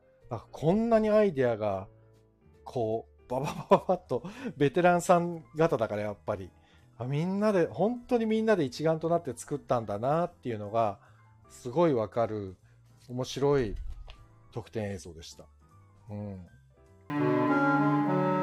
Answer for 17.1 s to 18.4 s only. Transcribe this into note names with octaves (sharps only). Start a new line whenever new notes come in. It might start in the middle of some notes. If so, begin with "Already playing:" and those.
Already playing: D3
B2
C#4
G#3
D3 F#3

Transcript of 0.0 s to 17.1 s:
あこんなにアイディアが、こう、バババババッと、ベテランさん方だからやっぱり、あみんなで、本当にみんなで一丸となって作ったんだなっていうのが、すごいわかる、面白い特典映像でした。うん。